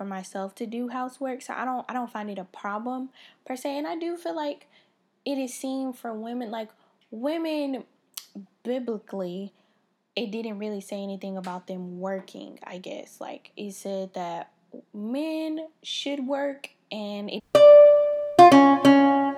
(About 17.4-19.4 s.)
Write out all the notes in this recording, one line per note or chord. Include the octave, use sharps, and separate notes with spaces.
D5
F4
C#4
C#4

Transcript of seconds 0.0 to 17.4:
myself to do housework, so I don't I don't find it a problem per se. And I do feel like it is seen for women like women biblically it didn't really say anything about them working, I guess. Like it said that men should work and it